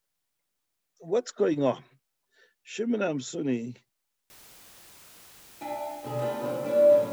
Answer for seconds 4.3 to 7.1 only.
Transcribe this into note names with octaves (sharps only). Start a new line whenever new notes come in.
D4 E5 G5 G#5
D2 B2 D3 G#4
A3 B3 D4 F4 G4 B4
C#3 E3 F3 A#3 C4 D4
G3 A#3 D4 E4 C#5
D2 A2 D#3 F#3 B3 C#4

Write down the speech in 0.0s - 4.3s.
what's going on? Shimon Amsuni